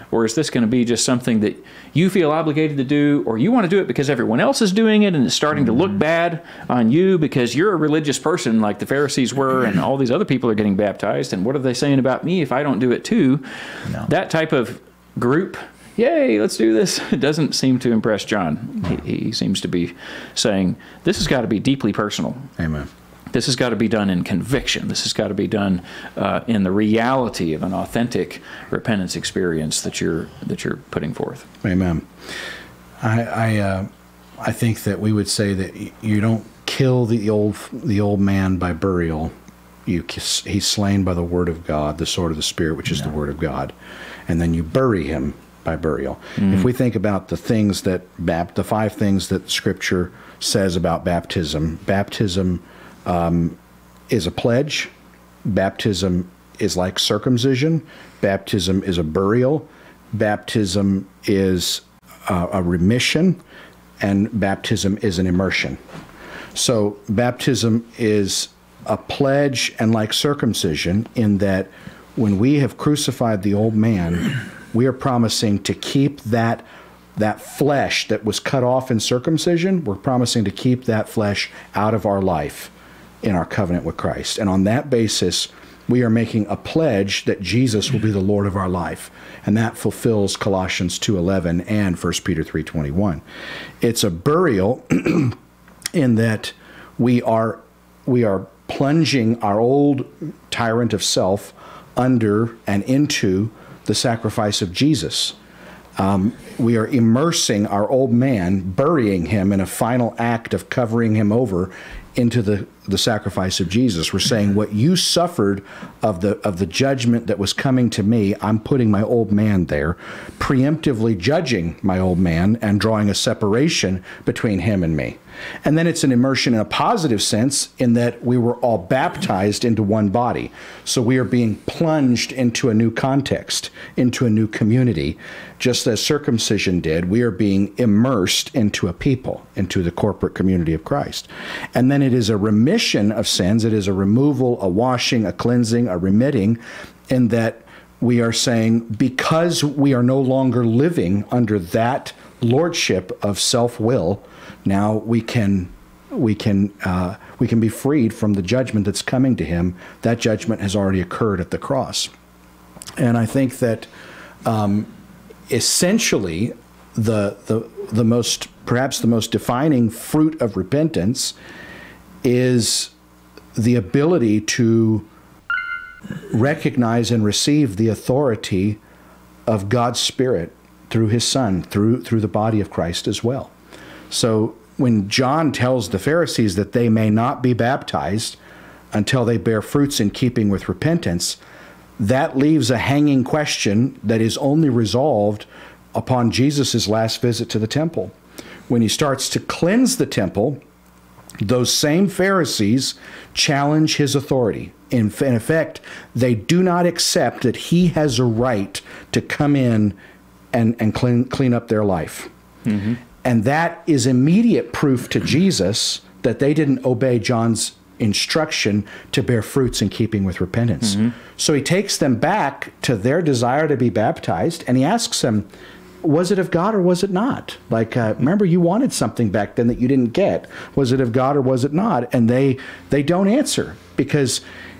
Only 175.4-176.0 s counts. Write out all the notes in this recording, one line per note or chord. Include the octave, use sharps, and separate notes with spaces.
F6 F#6 C7